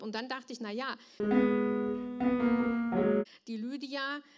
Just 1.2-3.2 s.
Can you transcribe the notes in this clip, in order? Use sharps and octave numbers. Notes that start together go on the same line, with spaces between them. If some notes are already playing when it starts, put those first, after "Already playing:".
Already playing: G#3
B3
B3
A#3
A#3
F#3
G#3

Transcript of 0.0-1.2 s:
Und dann dachte ich, naja,